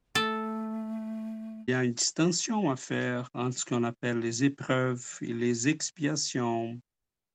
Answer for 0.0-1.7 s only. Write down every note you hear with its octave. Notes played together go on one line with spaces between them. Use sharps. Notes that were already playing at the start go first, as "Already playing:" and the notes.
A3 A4